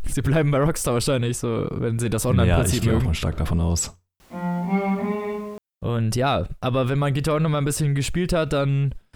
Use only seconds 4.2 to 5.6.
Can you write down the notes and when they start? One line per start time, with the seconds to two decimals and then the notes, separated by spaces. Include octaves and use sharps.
4.31 F3
4.66 G3
5.02 G#3